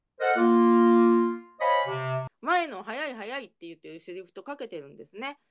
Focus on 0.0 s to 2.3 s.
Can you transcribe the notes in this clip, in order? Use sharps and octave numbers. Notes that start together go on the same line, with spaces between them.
A4 A#4 C5 D#5 F#5
A#3 F4
C5 C#5 D#5 F5 G#5 B5
C3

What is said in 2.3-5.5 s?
前の早い早いって言ってるセリフとかけてるんですね。